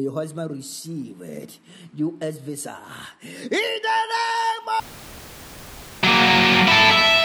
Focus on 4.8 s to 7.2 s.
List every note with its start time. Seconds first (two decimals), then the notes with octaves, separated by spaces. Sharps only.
6.04 F#3 A#3
6.68 E4 A4
6.91 E5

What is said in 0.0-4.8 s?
your husband receive it. US visa. In the name